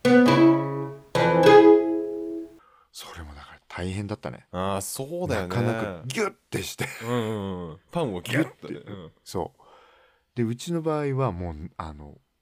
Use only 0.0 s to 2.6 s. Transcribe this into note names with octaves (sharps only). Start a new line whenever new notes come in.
B3
C#3 E4
F2 E3
E4 G#4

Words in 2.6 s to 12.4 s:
それもだから大変だったね。ああ、そうだよね。なかなかギュッてして、うんうんうん。パンをギュッとね。ギュッてうんそう。で、うちの場合はもう、あの、